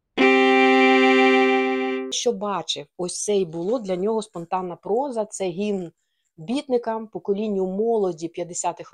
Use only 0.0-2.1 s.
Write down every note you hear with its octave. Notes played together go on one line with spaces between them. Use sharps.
C4 G4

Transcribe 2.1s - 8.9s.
що бачив. Ось це і було для нього спонтанна проза, це гімн бітникам, поколінню молоді 50-х